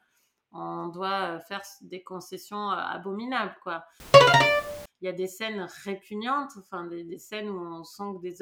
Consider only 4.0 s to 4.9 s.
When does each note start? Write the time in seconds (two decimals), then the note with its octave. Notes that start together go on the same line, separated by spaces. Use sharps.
4.14 C#5
4.21 B4
4.27 F5
4.34 A#5
4.40 D5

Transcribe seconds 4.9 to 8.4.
Il y a des scènes répugnantes, enfin des, des scènes où on sent que des